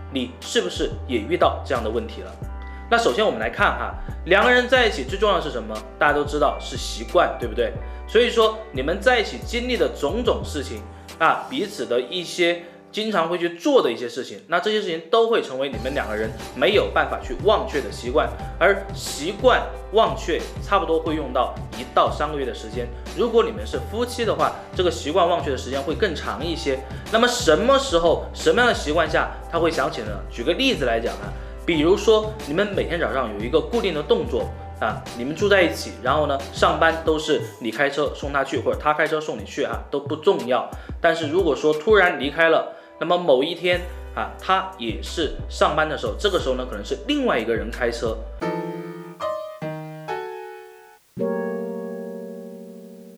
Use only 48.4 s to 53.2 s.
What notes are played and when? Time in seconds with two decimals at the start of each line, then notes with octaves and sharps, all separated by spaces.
48.41 E3 F3 D#4 A4
49.20 D5 D#5 C6 D6
49.62 D#3
50.08 F#4 A4 G#5
51.17 F#3 A3 A#3 G4 A#4 C#5